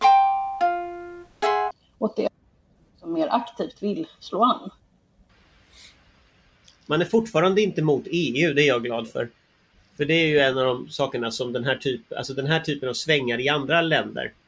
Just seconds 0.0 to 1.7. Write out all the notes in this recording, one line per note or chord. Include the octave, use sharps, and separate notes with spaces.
G5 A#5 C6 D6
F4
G#4 E5 F#5 C6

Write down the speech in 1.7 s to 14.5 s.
åt det som mer aktivt vill slå an. Man är fortfarande inte mot EU, det är jag glad för. För det är ju en av de sakerna som den här, typ, alltså den här typen av svängar i andra länder